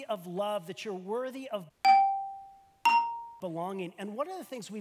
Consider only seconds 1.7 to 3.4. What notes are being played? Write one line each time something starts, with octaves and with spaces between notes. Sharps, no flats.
G5
A#5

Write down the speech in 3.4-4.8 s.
belonging. And one of the things we